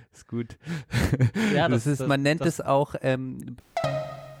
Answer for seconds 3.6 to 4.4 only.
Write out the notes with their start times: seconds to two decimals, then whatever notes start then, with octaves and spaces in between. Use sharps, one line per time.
3.77 E5
3.84 C#3 D#5